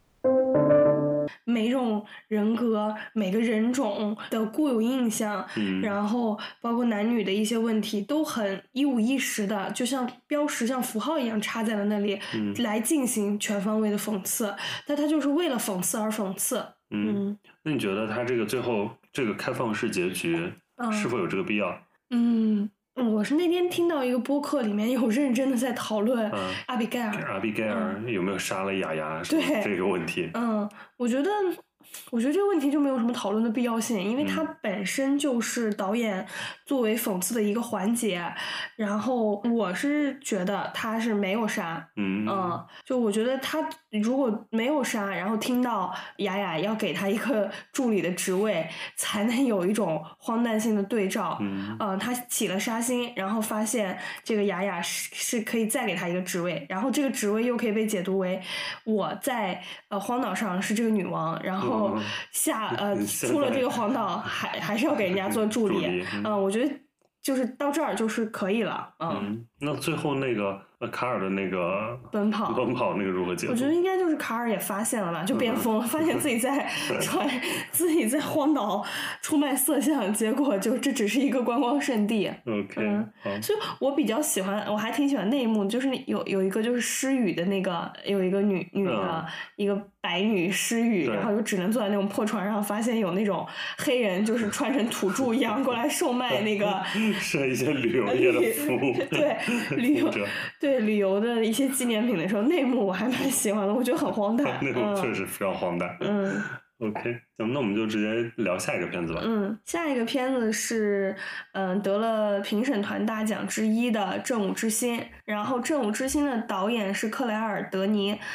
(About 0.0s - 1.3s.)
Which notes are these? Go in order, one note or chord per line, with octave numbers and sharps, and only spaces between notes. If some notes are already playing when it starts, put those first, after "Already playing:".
C4 C5
D3
D5
D3